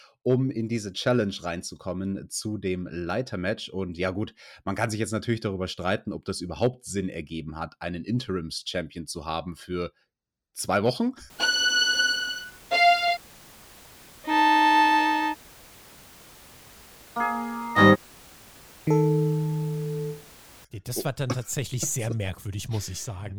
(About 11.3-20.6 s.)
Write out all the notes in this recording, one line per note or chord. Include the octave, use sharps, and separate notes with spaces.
F#6
F5
D#4 A5
A#3 G#4
G#2 D#3 G3 B3 C#4 C5 D#5
D#3 A4